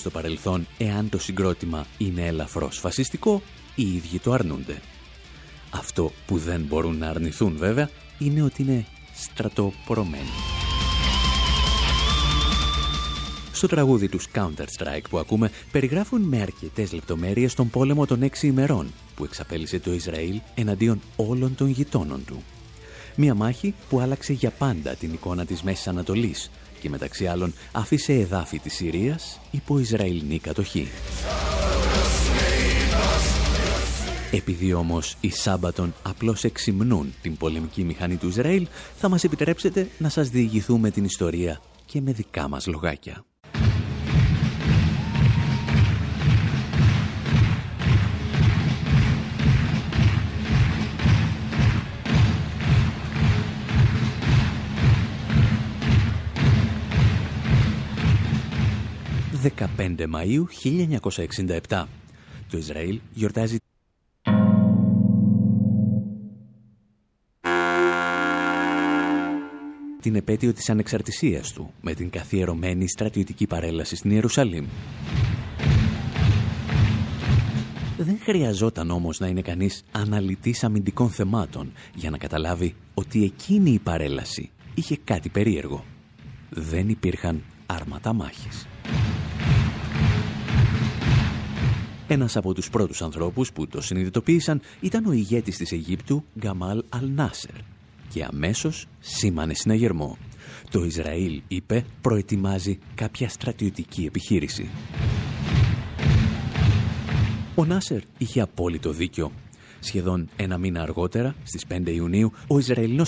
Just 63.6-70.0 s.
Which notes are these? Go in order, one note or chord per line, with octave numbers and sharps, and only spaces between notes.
B1 G#2
F2 F4
D4